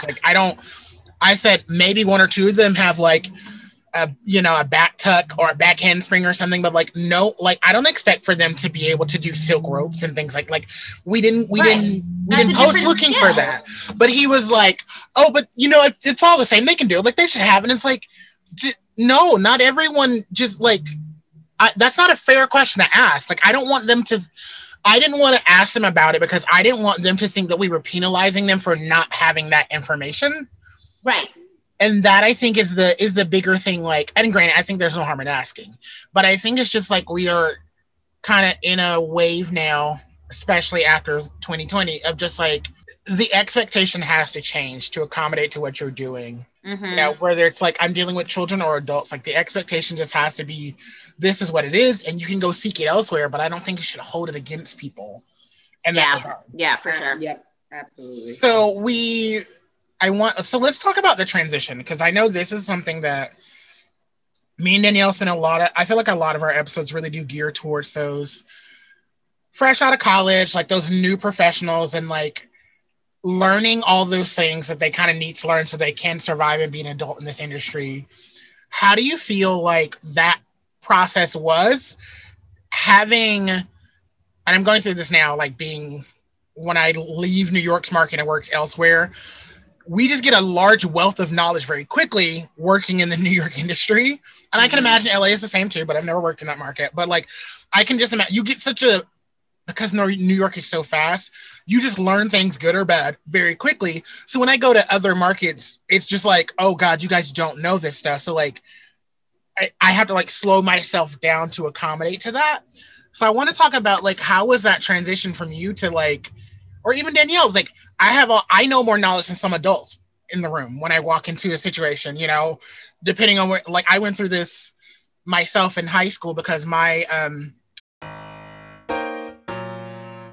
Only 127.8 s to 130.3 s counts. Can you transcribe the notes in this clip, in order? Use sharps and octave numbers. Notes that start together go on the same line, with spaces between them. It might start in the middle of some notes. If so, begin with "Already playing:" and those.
G#1
A#3 D#4 A#4 C5 C#5 G5
A#2 F#3